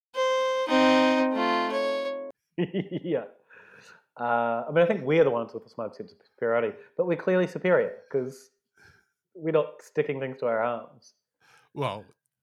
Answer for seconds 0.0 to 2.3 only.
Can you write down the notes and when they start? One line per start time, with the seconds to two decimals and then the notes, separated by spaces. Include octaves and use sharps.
0.15 C5
0.68 C4 D#4
1.32 A3 F4
1.72 C#5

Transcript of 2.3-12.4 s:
yeah. Uh, I mean, I think we're the ones with the smug sense of superiority, but we're clearly superior because we're not sticking things to our arms. Well,